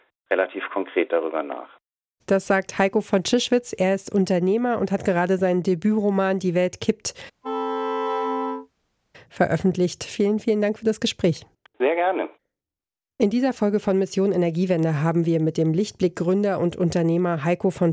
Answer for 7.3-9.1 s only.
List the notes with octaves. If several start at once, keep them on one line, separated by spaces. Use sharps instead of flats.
C4 A4 B5